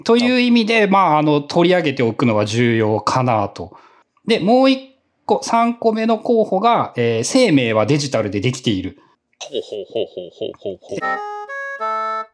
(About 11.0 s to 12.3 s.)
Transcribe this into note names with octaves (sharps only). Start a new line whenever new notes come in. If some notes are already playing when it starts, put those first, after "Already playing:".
G3 C4 A4 D#5
G#4
C#5
A3 A4